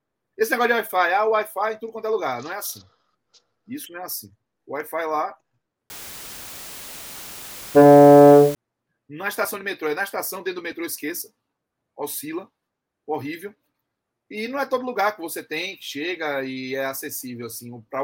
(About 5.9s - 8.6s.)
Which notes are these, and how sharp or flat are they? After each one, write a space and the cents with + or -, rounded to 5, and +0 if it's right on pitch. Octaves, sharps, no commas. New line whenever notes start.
D3 -35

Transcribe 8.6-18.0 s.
na estação de metrô, é na estação, dentro do metrô, esqueça. Oscila horrível. E não é todo lugar que você tem, que chega e é acessível assim para